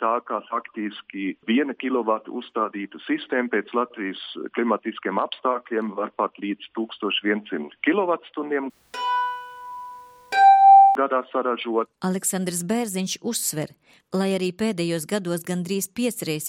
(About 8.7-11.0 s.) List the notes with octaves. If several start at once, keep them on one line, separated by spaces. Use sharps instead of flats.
B4
G5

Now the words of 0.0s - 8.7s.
tā, ka faktiski viena kilovata uzstādīta sistēma pēc Latvijas klimatiskiem apstākļiem var pat līdz 1100 kWh